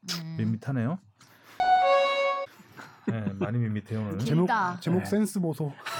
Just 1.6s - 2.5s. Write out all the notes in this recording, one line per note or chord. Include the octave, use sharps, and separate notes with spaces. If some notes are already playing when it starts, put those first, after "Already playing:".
Already playing: F#5
C#5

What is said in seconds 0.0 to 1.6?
음. 밋밋하네요.